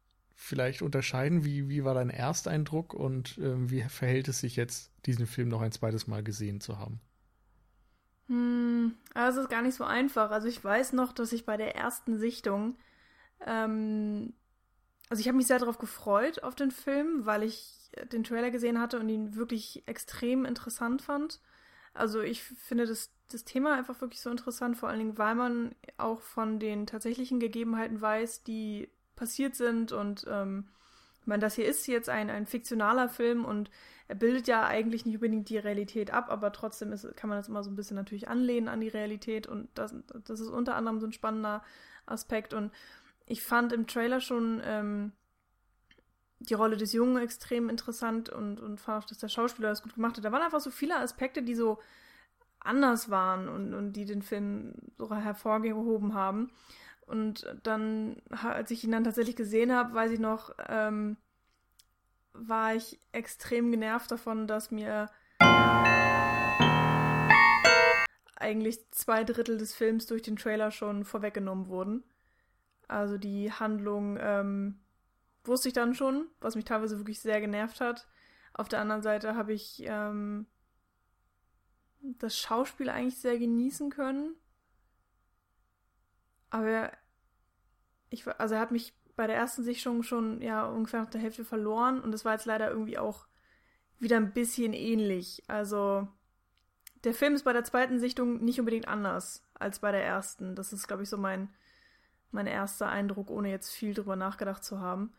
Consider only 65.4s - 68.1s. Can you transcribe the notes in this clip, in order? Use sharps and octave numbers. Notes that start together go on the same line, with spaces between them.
A1 E2 A#2 F5 G#5 C6
A6 A#6 E7
D#1 G7
A5 A#5 C#6 D6 A#6 C7
A#4 B4 E5 F6 G6 C#7 E7 F7